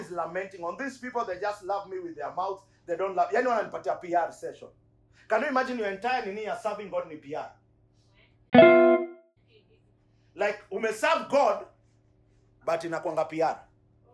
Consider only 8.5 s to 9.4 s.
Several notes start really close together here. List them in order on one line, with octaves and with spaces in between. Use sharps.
B3 E5 F4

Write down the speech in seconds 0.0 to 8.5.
is lamenting on these people, they just love me with their mouths, they don't love, yani wananipatia PR session. Can you imagine your entire nini ya serving God ni PR?